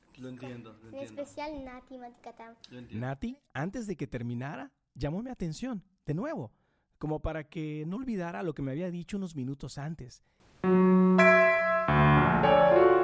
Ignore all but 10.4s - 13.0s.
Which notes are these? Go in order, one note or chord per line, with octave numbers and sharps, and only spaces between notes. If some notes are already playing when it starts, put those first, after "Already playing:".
F#3
E5 C6 E6 G#6 B6 D7
D2
A#1
A4 C#5 D5 G5 G#5
F4 F#4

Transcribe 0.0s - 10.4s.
lo entiendo, lo En entiendo. especial Nati Maticatán. Lo entiendo. Nati, antes de que terminara, llamó mi atención, de nuevo, como para que no olvidara lo que me había dicho unos minutos antes.